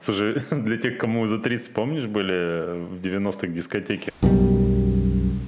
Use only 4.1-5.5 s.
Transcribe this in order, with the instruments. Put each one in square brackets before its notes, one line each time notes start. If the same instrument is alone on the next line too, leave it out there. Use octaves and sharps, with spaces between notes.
[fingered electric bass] B1 F#2 B2 G3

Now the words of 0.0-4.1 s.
Слушай, для тех, кому за 30, помнишь, были в 90-х дискотеки?